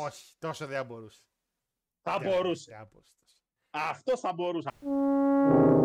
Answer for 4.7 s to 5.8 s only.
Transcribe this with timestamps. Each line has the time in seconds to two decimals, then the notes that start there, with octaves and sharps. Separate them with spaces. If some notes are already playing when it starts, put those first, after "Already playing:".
4.85 C#4
5.44 E2 C3 D#3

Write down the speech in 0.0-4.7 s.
όχι, τόσο δεν θα μπορούσε. θα Δεν- μπορούσε. δεν θα μπορούσε τόσο. Αυτός θα μπορούσε.